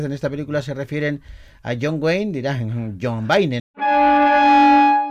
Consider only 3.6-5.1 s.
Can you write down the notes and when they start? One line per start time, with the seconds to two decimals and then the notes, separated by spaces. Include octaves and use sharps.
3.80 D4 G#5
4.19 G#5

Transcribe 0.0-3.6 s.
en esta película se refieren a John Wayne, dirán John Wayne,